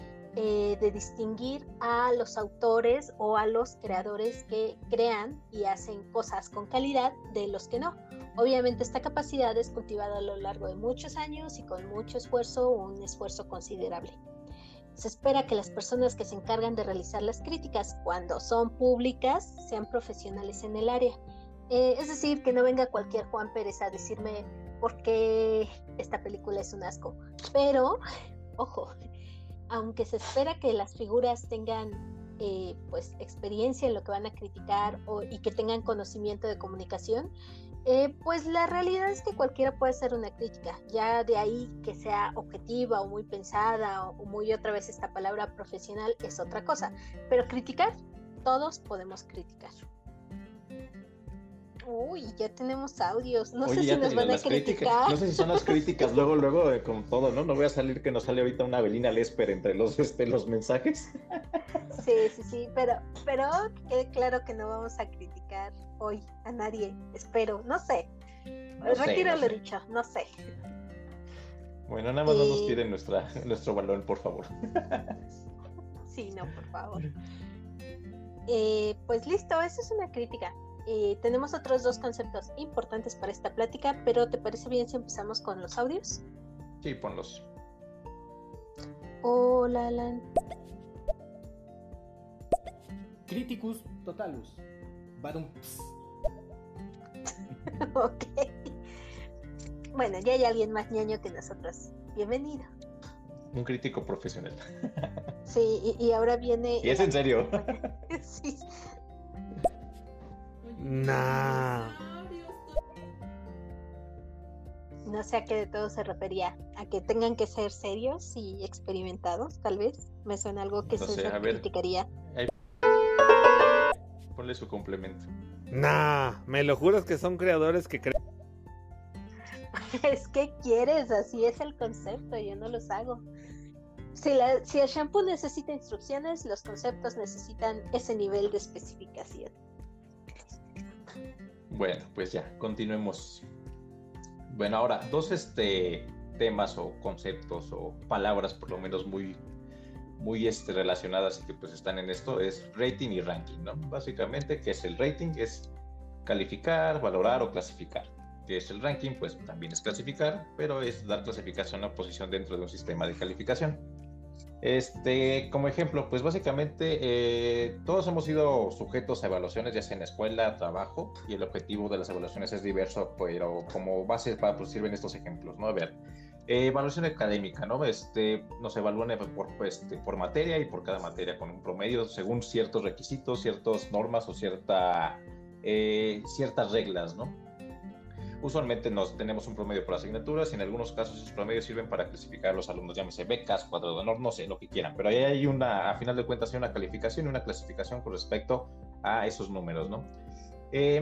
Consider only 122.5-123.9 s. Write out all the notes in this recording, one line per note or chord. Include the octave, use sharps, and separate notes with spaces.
A4 B4
C#5
A#4 C5
B4 C#5
C5 D5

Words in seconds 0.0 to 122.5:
eh, de distinguir a los autores o a los creadores que crean y hacen cosas con calidad de los que no. Obviamente esta capacidad es cultivada a lo largo de muchos años y con mucho esfuerzo un esfuerzo considerable. Se espera que las personas que se encargan de realizar las críticas cuando son públicas sean profesionales en el área. Eh, es decir, que no venga cualquier Juan Pérez a decirme por qué esta película es un asco. Pero, ojo, aunque se espera que las figuras tengan eh, pues experiencia en lo que van a criticar y que tengan conocimiento de comunicación, eh, pues la realidad es que cualquiera puede hacer una crítica, ya de ahí que sea objetiva o muy pensada o, muy otra vez esta palabra profesional es otra cosa, pero criticar, todos podemos criticar. Uy, ya tenemos audios. No sé si nos van a criticar. No sé si son las críticas luego, luego, eh, con todo, ¿no? No voy a salir que nos sale ahorita una Belina Lesper entre los, este, los mensajes. Sí, sí, sí, pero, pero quede claro que no vamos a criticar hoy a nadie, espero, no sé. Retiro lo dicho, no sé. Bueno, nada más no nos tiren nuestra, nuestro balón, por favor. sí, no, por favor. Eh, pues listo, esa es una crítica. Eh, tenemos otros dos conceptos importantes para esta plática, pero ¿te parece bien si empezamos con los audios? Sí, ponlos. Hola, Alan. Criticus totalus. Badum. ok. Bueno, ya hay alguien más ñaño que nosotros. Bienvenido. Un crítico profesional. sí, y, ahora viene. ¿Y es en serio? sí. Nah. No sé a qué de todo se refería. A que tengan que ser serios y experimentados, tal vez. Me suena algo que se criticaría.